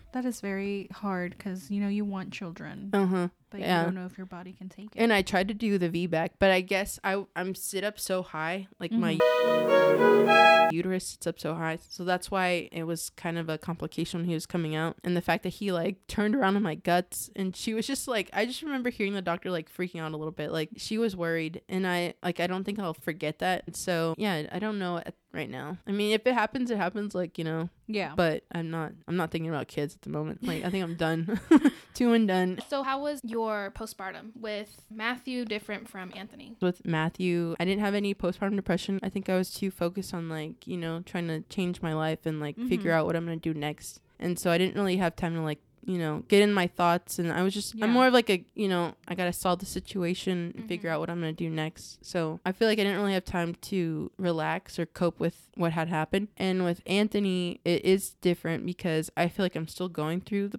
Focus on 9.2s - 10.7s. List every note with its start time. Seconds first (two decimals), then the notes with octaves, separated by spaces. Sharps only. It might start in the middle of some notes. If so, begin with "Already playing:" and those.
Already playing: B4 D#5
9.39 D#3 F#3 A#3
9.68 A#4 C#5
9.98 G#4 B4
10.27 E5 G#5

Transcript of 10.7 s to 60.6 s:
uterus sits up so high, so that's why it was kind of a complication when he was coming out, and the fact that he like turned around in my guts, and she was just like, I just remember hearing the doctor like freaking out a little bit, like she was worried, and I like I don't think I'll forget that. So yeah, I don't know at, right now. I mean, if it happens, it happens, like you know, yeah, but I'm not I'm not thinking about kids at the moment. Like I think I'm done, two and done. So how was your postpartum with Matthew different from Anthony? with Matthew, I didn't have any postpartum depression. I think I was too focused on like, you know, trying to change my life and like figure Mhm. out what I'm to do next. And so I didn't really have time to like, you know, get in my thoughts and I was just Yeah. I'm more of like a, you know, I got to solve the situation and figure out what I'm going to do next. So, I feel like I didn't really have time to relax or cope with what had happened. And with Anthony, it is different because I feel like I'm still going through the